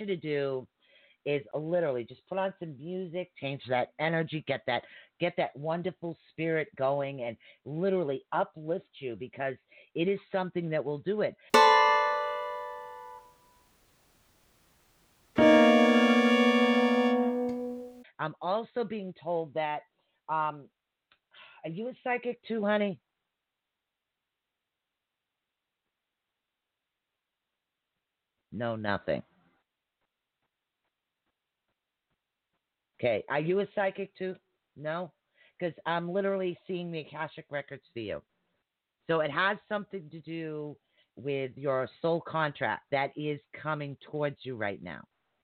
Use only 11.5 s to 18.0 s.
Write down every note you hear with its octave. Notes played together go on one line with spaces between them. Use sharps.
A4 B4 C5 D5
A#3 B3 D#4 C#5 D5